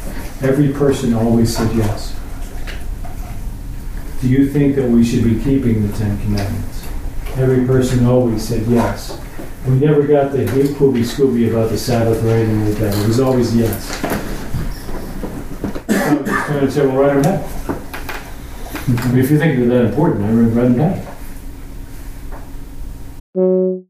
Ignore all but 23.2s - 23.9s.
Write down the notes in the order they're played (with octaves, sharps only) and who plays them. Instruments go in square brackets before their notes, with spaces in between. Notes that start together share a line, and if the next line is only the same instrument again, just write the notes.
[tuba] F#3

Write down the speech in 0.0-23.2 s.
Every person always said yes. Do you think that we should be keeping the Ten Commandments? Every person always said yes. We never got the hey, hooby scooby about the Sabbath or anything like that. It was always yes. I was just trying to well, write them down. I mean, if you think they're that important, I would write them down.